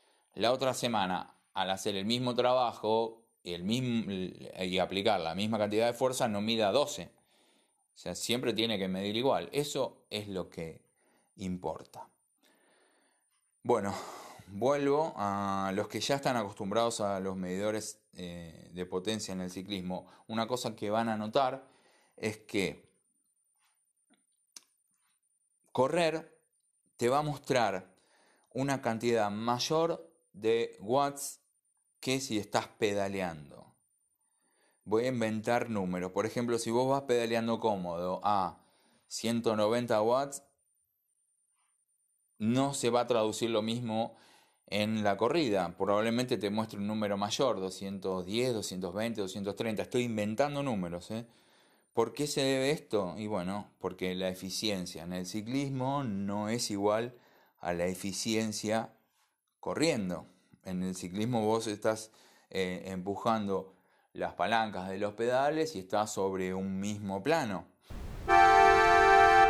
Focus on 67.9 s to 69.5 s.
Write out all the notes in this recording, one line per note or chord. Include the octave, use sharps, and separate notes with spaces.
F4 G4 A4 G5 A5